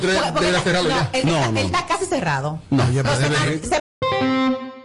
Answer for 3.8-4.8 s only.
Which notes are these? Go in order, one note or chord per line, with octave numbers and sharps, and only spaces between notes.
C5
G4
C4